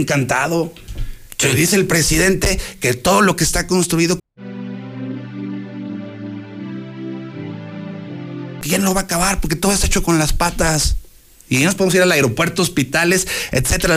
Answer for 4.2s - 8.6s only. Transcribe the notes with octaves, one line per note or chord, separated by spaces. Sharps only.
B2 G3 B3
C4
B2 G3 D4
D4
A2 G3 D4
D4
C3 G3 E4
E4
A2 E3 G3 D4
C3 F3